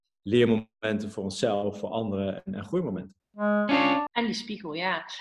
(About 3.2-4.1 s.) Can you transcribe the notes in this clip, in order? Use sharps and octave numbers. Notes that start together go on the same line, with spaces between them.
G#3
C#4 D4 F4 C#5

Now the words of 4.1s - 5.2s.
En die spiegel, ja.